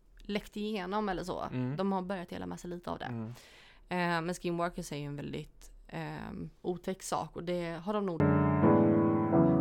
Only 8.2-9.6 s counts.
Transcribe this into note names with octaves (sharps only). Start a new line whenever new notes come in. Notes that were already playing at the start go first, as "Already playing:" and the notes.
Already playing: F#2 D3 G#3
A2 E3 G#3 B3 D4
E2 C#3 F#3 B3 E4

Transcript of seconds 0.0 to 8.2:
läckt igenom eller så. Mm. De har börjat dela med sig lite av det. Ehm, men Skinwalkers är ju en väldigt um, otäck sak och det har de nog